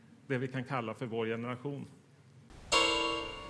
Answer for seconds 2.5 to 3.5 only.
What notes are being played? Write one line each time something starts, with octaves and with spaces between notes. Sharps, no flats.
D4 E4 A4 A#4 C5 C#5